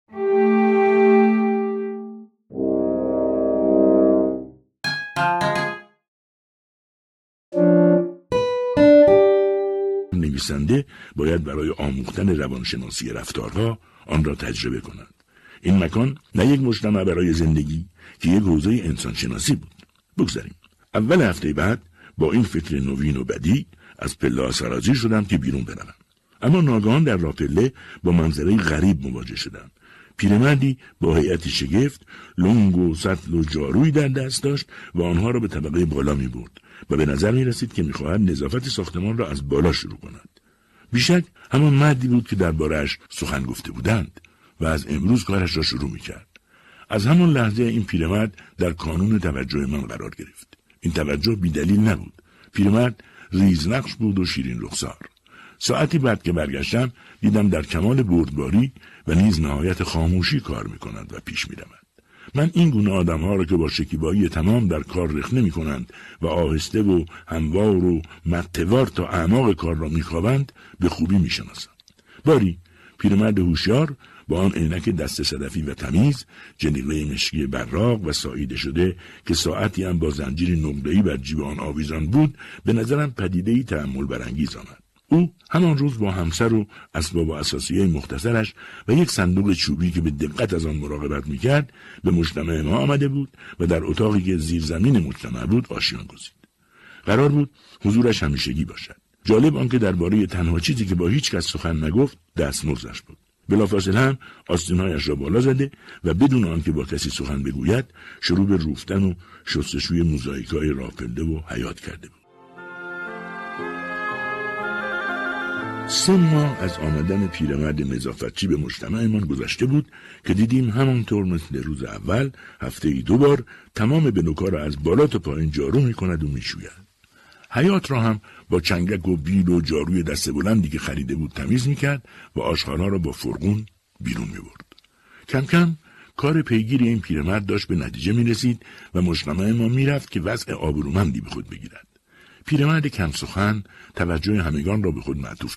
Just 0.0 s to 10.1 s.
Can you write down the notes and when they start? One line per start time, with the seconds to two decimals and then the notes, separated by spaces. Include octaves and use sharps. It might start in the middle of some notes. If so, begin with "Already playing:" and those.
0.12 A3 G4
2.52 C2 G#2
4.84 G#5
5.16 F3
5.41 G#3
5.55 G#4
7.54 F3 C#4 D4
8.32 B4
8.77 D4
9.08 G4